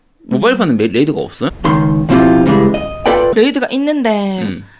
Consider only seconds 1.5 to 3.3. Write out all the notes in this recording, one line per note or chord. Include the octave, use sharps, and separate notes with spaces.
C#2 D#3 C6
B2 F3 C4 E4 F4 G4
C#3 E3 G3 G#3
D#5
F4 A4 B4 D5 G5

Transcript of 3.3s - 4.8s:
raid가 있는데 음.